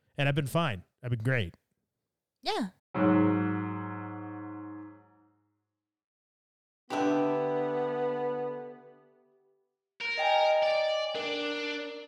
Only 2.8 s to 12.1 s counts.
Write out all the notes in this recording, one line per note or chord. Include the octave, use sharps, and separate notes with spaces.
G#2 F#3
D3 B3 D4 G4 E5 B5
A#4
D#5 G5 G#5
D5
D4 A#4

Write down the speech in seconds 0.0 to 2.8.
and I've been fine, I've been great. Yeah.